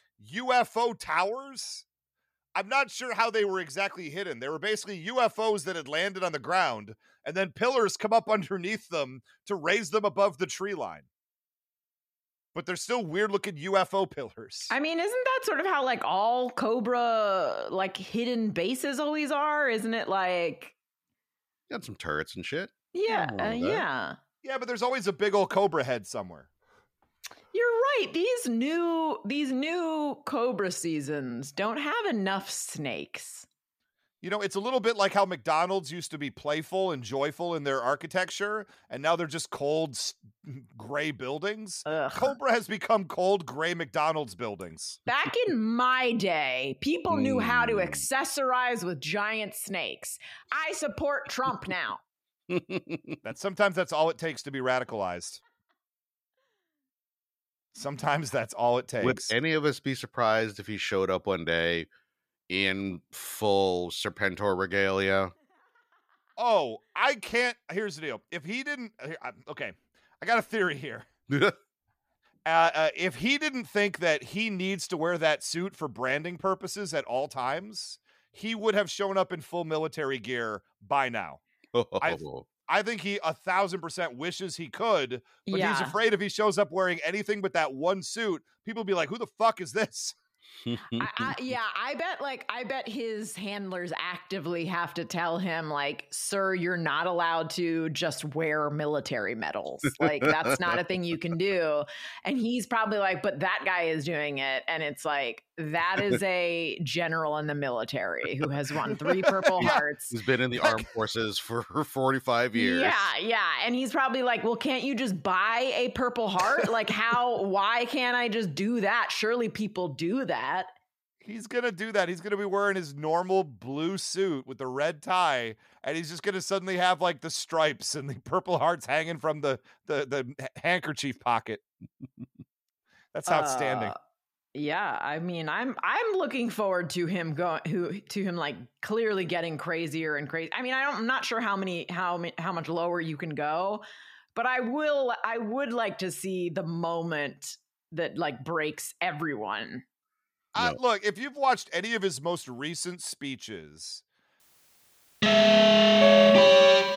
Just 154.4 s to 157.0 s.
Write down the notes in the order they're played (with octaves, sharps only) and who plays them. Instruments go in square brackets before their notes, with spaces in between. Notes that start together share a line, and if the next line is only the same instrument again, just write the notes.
[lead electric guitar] G#3 E5
[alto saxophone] C#5
[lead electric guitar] G4 B5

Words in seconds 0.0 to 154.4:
UFO towers. I'm not sure how they were exactly hidden. They were basically UFOs that had landed on the ground, and then pillars come up underneath them to raise them above the tree line. but they're still weird looking UFO pillars. I mean, isn't that sort of how like all Cobra like hidden bases always are? Isn't it like Got some turrets and shit. yeah, uh, yeah. Yeah, but there's always a big old cobra head somewhere. You're right. These new these new Cobra seasons don't have enough snakes. You know, it's a little bit like how McDonald's used to be playful and joyful in their architecture, and now they're just cold, gray buildings. Ugh. Cobra has become cold, gray McDonald's buildings. Back in my day, people knew how to Mm. accessorize with giant snakes. I support Trump now. That sometimes that's all it takes to be radicalized. Sometimes that's all it takes. Would any of us be surprised if he showed up one day in full Serpentor regalia? oh, I can't. Here's the deal. If he didn't, I- okay, I got a theory here. Uh, uh, if he didn't think that he needs to wear that suit for branding purposes at all times, he would have shown up in full military gear by now. I- I think he a thousand percent wishes he could, but he's afraid if he shows up wearing anything but that one suit, people will be like, "Who the fuck is this?" I, I, yeah, I bet like I bet his handlers actively have to tell him like, "Sir, you're not allowed to just wear military medals. Like that's not a thing you can do." And he's probably like, "But that guy is doing it." And it's like, "That is a general in the military who has won 3 Purple Yeah. Hearts." He's been in the armed forces for 45 years. Yeah, yeah. And he's probably like, well, can't you just buy a Purple Heart? like, how, why can't I just do that? Surely people do that. He's gonna do that. He's gonna be wearing his normal blue suit with the red tie, and he's just gonna suddenly have like the stripes and the purple hearts hanging from the the, the handkerchief pocket. That's outstanding. Uh, yeah, I mean, I'm I'm looking forward to him going who to him like clearly getting crazier and crazy. I mean, I don't, I'm not sure how many how how much lower you can go, but I will I would like to see the moment that like breaks everyone. Uh, No. look, if you've watched any of his most recent speeches,